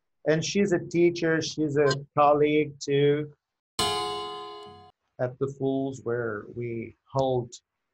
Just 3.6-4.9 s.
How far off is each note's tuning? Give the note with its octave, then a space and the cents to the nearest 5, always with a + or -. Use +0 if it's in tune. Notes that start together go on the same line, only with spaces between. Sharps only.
F4 -30 G#4 +0 F#5 -15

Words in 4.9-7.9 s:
at the Fools, where we hold.